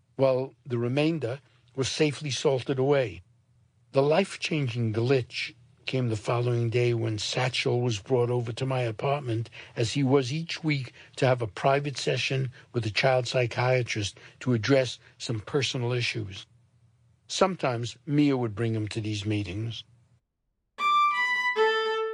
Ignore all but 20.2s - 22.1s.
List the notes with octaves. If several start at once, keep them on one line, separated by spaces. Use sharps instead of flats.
D6
B5
A4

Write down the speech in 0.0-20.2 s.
while the remainder was safely salted away. The life changing glitch came the following day when Satchel was brought over to my apartment, as he was each week, to have a private session with a child psychiatrist to address some personal issues. Sometimes Mia would bring him to these meetings.